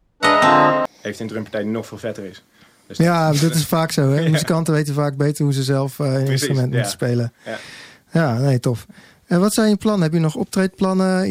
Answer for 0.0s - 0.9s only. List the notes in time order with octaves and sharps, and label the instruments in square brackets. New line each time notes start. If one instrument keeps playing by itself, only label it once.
[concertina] G#3 E5 A#5 [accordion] D4 B4 [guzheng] D#5 F#5
[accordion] D3 F3 [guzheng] C4 [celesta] A5 C6 D#6